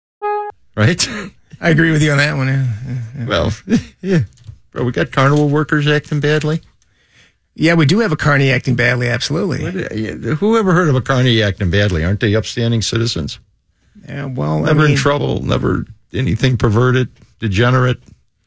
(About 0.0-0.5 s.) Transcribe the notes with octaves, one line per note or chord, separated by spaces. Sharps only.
G#4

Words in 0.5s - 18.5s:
right? I agree with you on that one. yeah. well, yeah. Bro, we got carnival workers acting badly. Yeah, we do have a carney acting badly. Absolutely. Who ever heard of a carny acting badly? Aren't they upstanding citizens? Yeah, well, Never I mean, in trouble, never anything perverted, degenerate.